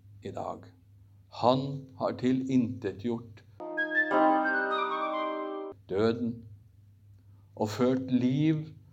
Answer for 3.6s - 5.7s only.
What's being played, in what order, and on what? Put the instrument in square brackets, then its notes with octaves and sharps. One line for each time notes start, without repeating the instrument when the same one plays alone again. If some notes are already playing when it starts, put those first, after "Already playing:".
Already playing: [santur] F3 D#4
[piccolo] G#6
A6
[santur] G3 C4 D#4
[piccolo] G6
F#6
D#6
D6
C#6
D6
C6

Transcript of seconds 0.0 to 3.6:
i dag. Han har tilintetgjort